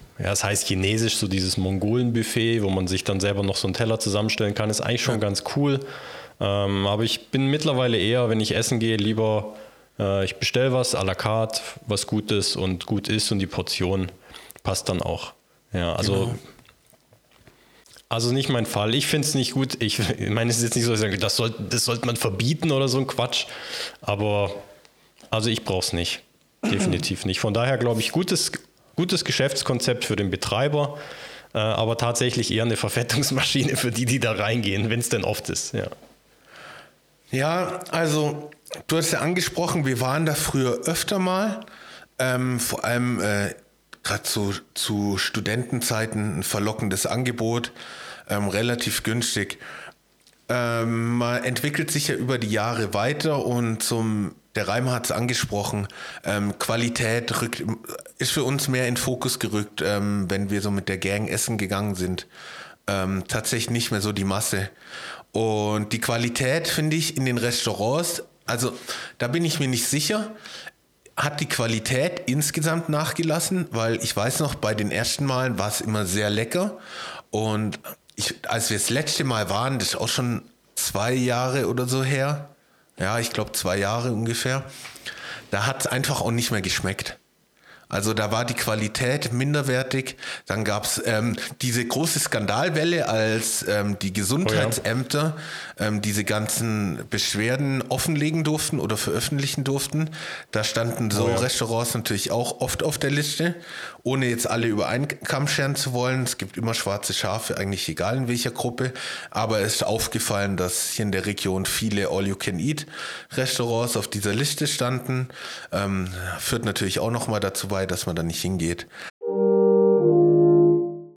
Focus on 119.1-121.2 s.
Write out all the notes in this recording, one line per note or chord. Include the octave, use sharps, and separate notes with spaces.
G3 D4 G4 A#4
D#3 G#3 D4 F4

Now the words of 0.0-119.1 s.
ja, es heißt chinesisch, so dieses Mongolen-Buffet, wo man sich dann selber noch so einen Teller zusammenstellen kann, ist eigentlich schon ja. ganz cool. Ähm, aber ich bin mittlerweile eher, wenn ich essen gehe, lieber, äh, ich bestelle was à la carte, was Gutes und gut ist und die Portion passt dann auch. Ja, also. Genau. Also nicht mein Fall. Ich finde es nicht gut. Ich meine, es ist jetzt nicht so, dass ich sage, das, soll, das sollte man verbieten oder so ein Quatsch. Aber also ich brauche es nicht. Definitiv nicht. Von daher glaube ich, gutes, gutes Geschäftskonzept für den Betreiber, äh, aber tatsächlich eher eine Verfettungsmaschine für die, die da reingehen, wenn es denn oft ist. Ja. ja, also du hast ja angesprochen, wir waren da früher öfter mal. Ähm, vor allem äh, gerade zu, zu Studentenzeiten ein verlockendes Angebot, ähm, relativ günstig. Ähm, man entwickelt sich ja über die Jahre weiter und zum, der Reim hat es angesprochen, ähm, Qualität rückt, ist für uns mehr in Fokus gerückt, ähm, wenn wir so mit der Gang essen gegangen sind. Ähm, tatsächlich nicht mehr so die Masse. Und die Qualität finde ich in den Restaurants, also da bin ich mir nicht sicher hat die Qualität insgesamt nachgelassen, weil ich weiß noch, bei den ersten Malen war es immer sehr lecker. Und ich, als wir das letzte Mal waren, das ist auch schon zwei Jahre oder so her, ja, ich glaube zwei Jahre ungefähr, da hat es einfach auch nicht mehr geschmeckt. Also da war die Qualität minderwertig. Dann gab es ähm, diese große Skandalwelle, als ähm, die Gesundheitsämter oh ja. ähm, diese ganzen Beschwerden offenlegen durften oder veröffentlichen durften. Da standen so oh ja. Restaurants natürlich auch oft auf der Liste, ohne jetzt alle über einen Kamm scheren zu wollen. Es gibt immer schwarze Schafe, eigentlich egal in welcher Gruppe. Aber es ist aufgefallen, dass hier in der Region viele All-You-Can-Eat-Restaurants auf dieser Liste standen. Ähm, führt natürlich auch nochmal dazu bei, dass man da nicht hingeht.